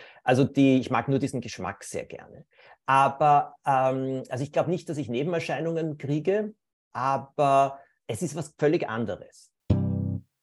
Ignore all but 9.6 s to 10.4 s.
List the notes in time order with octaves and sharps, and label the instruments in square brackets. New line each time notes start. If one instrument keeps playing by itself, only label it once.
[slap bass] G2 C3 E3 G3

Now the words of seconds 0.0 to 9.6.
Also die, ich mag nur diesen Geschmack sehr gerne. Aber, ähm, also ich glaube nicht, dass ich Nebenerscheinungen kriege, aber es ist was völlig anderes.